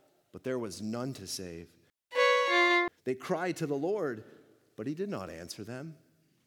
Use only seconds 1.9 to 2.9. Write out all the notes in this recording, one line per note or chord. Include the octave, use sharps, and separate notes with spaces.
B4 C#5
F4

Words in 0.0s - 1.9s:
but there was none to save.